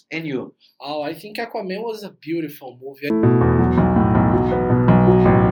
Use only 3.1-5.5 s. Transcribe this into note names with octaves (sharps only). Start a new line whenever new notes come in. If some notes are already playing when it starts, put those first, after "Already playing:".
Already playing: A3 E4
B2
E2
F#3
B1
A2
B1
F#3
B3
B2
B1
F#3
A1